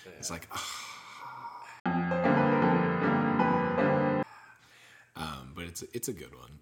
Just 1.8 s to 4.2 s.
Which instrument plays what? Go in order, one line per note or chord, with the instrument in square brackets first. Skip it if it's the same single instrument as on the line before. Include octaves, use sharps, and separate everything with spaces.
[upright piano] F2
C5
D3 G3 A#3
B4
A#4
F2 A4
D3 G3 A#3
F2 B4
D3 G3 A#3 C5